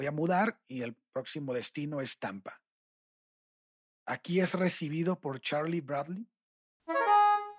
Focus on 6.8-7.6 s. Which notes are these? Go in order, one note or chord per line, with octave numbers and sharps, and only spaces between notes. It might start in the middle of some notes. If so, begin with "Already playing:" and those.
E4
C#5
A#4
G#4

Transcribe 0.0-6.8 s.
a mudar y el próximo destino es Tampa. Aquí es recibido por Charlie Bradley.